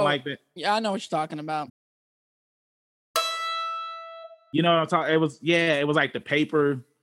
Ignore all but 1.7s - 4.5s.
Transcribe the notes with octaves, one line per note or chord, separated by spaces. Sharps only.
E5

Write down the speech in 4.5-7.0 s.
You know what I'm talking? It was yeah, it was like the paper.